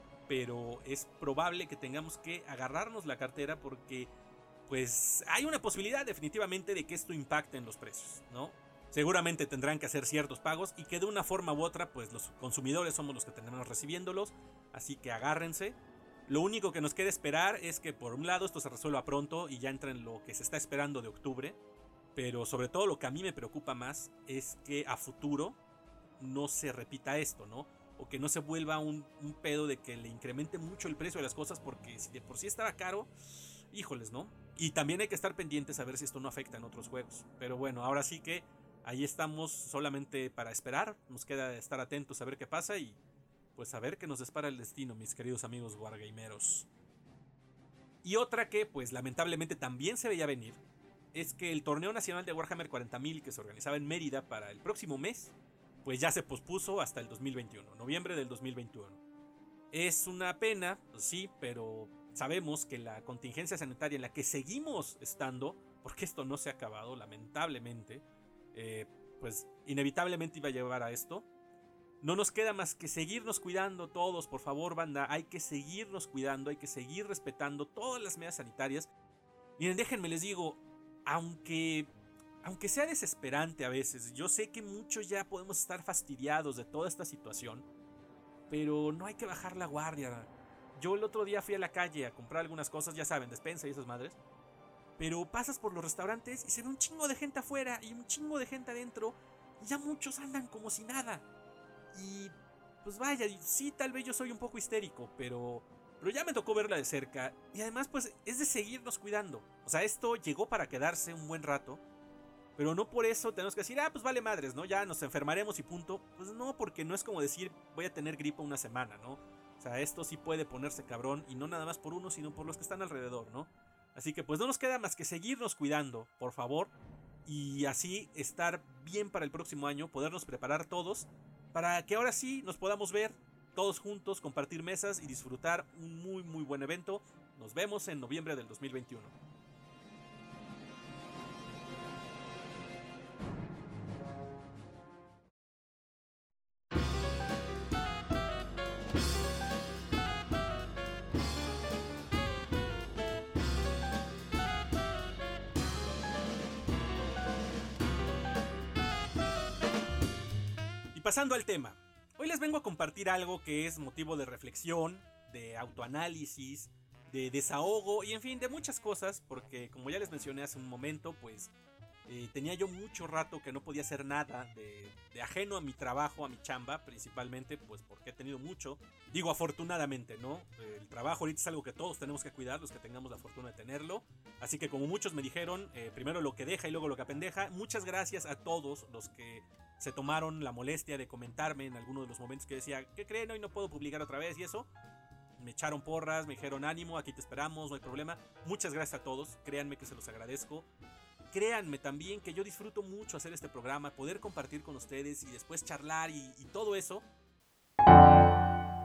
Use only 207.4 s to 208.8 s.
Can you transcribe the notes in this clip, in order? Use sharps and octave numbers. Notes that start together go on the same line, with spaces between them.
G#5
F2 D3 F3 F#5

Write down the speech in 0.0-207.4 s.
pero es probable que tengamos que agarrarnos la cartera porque pues hay una posibilidad definitivamente de que esto impacte en los precios, ¿no? Seguramente tendrán que hacer ciertos pagos y que de una forma u otra pues los consumidores somos los que tenemos recibiéndolos, así que agárrense. Lo único que nos queda esperar es que por un lado esto se resuelva pronto y ya entre en lo que se está esperando de octubre, pero sobre todo lo que a mí me preocupa más es que a futuro no se repita esto, ¿no? O que no se vuelva un, un pedo de que le incremente mucho el precio de las cosas porque si de por sí estaba caro, híjoles, ¿no? Y también hay que estar pendientes a ver si esto no afecta en otros juegos. Pero bueno, ahora sí que ahí estamos solamente para esperar. Nos queda estar atentos a ver qué pasa y pues a ver qué nos dispara el destino, mis queridos amigos wargameros. Y otra que pues lamentablemente también se veía venir es que el torneo nacional de Warhammer 40.000 que se organizaba en Mérida para el próximo mes, pues ya se pospuso hasta el 2021, noviembre del 2021. Es una pena, sí, pero sabemos que la contingencia sanitaria en la que seguimos estando, porque esto no se ha acabado, lamentablemente, eh, pues inevitablemente iba a llevar a esto. No nos queda más que seguirnos cuidando todos, por favor, banda. Hay que seguirnos cuidando, hay que seguir respetando todas las medidas sanitarias. Miren, déjenme les digo, aunque aunque sea desesperante a veces, yo sé que muchos ya podemos estar fastidiados de toda esta situación, pero no hay que bajar la guardia. Yo el otro día fui a la calle a comprar algunas cosas, ya saben, despensa y esas madres. Pero pasas por los restaurantes y se ve un chingo de gente afuera y un chingo de gente adentro. Y ya muchos andan como si nada. Y pues vaya, sí, tal vez yo soy un poco histérico, pero, pero ya me tocó verla de cerca. Y además pues es de seguirnos cuidando. O sea, esto llegó para quedarse un buen rato. Pero no por eso tenemos que decir, ah, pues vale madres, ¿no? Ya nos enfermaremos y punto. Pues no, porque no es como decir, voy a tener gripa una semana, ¿no? O sea, esto sí puede ponerse cabrón y no nada más por uno, sino por los que están alrededor, ¿no? Así que pues no nos queda más que seguirnos cuidando, por favor, y así estar bien para el próximo año, podernos preparar todos, para que ahora sí nos podamos ver todos juntos, compartir mesas y disfrutar un muy muy buen evento. Nos vemos en noviembre del 2021. Pasando al tema. Hoy les vengo a compartir algo que es motivo de reflexión, de autoanálisis, de desahogo y en fin, de muchas cosas, porque como ya les mencioné hace un momento, pues eh, tenía yo mucho rato que no podía hacer nada de, ajeno a mi trabajo, a mi chamba, principalmente, pues porque he tenido mucho. Digo afortunadamente, ¿no? El trabajo ahorita es algo que todos tenemos que cuidar, los que tengamos la fortuna de tenerlo. Así que como muchos me dijeron, eh, primero lo que deja y luego lo que apendeja, muchas gracias a todos los que se tomaron la molestia de comentarme en algunos de los momentos que decía, ¿qué creen? Hoy no puedo publicar otra vez y eso me echaron porras, me dijeron ánimo, aquí te esperamos, no hay problema. Muchas gracias a todos, créanme que se los agradezco. Créanme también que yo disfruto mucho hacer este programa, poder compartir con ustedes y después charlar y, todo eso